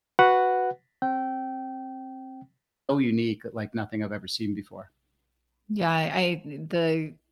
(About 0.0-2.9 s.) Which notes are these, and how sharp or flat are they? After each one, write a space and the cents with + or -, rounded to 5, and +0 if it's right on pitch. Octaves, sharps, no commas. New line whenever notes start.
F#4 +0 B4 +0 F#5 +0
C4 +20 G5 -20